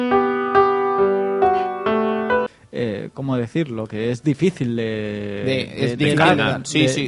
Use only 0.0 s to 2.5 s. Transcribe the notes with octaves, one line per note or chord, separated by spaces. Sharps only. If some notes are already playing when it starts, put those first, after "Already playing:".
Already playing: B3
G4
G4
G3
F#4
A3
B4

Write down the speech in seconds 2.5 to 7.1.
Eh, ¿Cómo decirlo? Que es difícil de, De- es difícil dar, de dar, sí, de- sí.